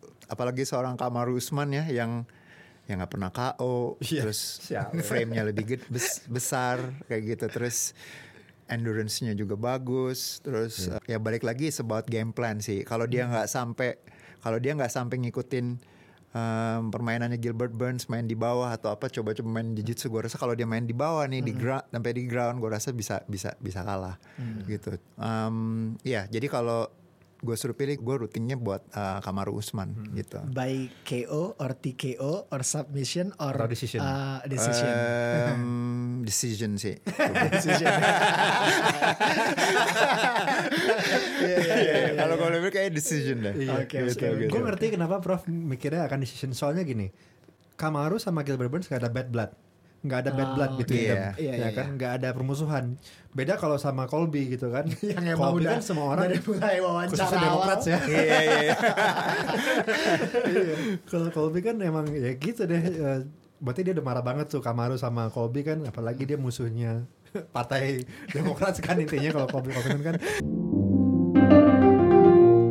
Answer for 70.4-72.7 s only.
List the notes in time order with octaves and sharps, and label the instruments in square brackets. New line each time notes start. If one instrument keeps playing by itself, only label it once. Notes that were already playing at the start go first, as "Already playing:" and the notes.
Already playing: [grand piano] D2
F3
G2
C4
F3
[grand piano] G2 [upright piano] C4
[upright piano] D4
[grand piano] G2
[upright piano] C4
[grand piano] C4 [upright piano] G4
[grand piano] C2 [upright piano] F4
[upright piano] G4
[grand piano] F3 [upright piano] F4
[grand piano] A#2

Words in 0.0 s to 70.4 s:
apalagi seorang Kamaru Usman ya yang yang nggak pernah KO Iya, terus frame-nya lebih ged- bes- besar kayak gitu. Terus endurance-nya juga bagus terus eh, ya balik lagi it's about game plan sih. Kalau dia nggak sampai kalau dia nggak sampai ngikutin em, permainannya Gilbert Burns main di bawah atau apa coba-coba main jiu-jitsu gue rasa kalau dia main di bawah nih di ground sampai di ground gue rasa bisa bisa bisa kalah gitu. Em, ya jadi kalau gue suruh pilih gue rutinnya buat eh, Kamaru Usman gitu By KO or TKO or submission or Atau decision. uh, decision. Em, decision sih decision. Iya, iya, iya. Kalau kalau lebih kayak decision deh. Oke, Gitu, oke. gitu. Gue ngerti kenapa Prof mikirnya akan decision soalnya gini. Kamaru sama Gilbert Burns gak ada bad blood. Gak ada bad Oh, blood between iya. them. Iya, ya iya, kan Gak ada permusuhan. Beda kalau sama Colby gitu kan. yang emang Colby udah kan semua orang dari mulai wawancara. Demokrat ya. Iya, iya, iya. Iya. Kalau Colby kan emang ya gitu deh. eh, Berarti dia udah marah banget tuh Kamaru sama Colby kan. Apalagi dia musuhnya partai Demokrat kan intinya kalau Colby Covington kan.